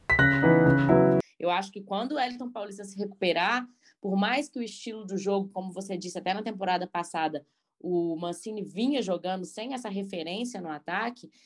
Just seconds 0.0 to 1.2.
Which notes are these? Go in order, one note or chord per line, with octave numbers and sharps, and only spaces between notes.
B6
C#3 F#6 A#6
E3 B3 D#4
C#3
F#3 B3 E4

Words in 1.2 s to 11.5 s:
Eu acho que quando o Elton Paulista se recuperar, por mais que o estilo do jogo, como você disse até na temporada passada, o Mancini vinha jogando sem essa referência no ataque,